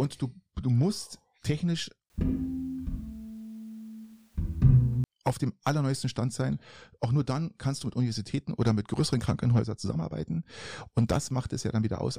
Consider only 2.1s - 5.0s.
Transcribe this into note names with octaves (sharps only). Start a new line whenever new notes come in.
E2 C4
A3
E2
B2 A3